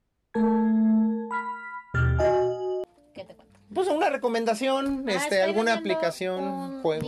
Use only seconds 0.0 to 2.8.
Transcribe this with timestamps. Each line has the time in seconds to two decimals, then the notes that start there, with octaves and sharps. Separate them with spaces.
0.34 A3 A#4 A5 G#6
1.31 B5 F6 B6
1.94 D#2 B2 G4 F6 A6
2.19 F#4 D#5 G#5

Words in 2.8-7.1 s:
¿Qué te cuento? Pues una recomendación, Ah, este, alguna aplicación, un juego.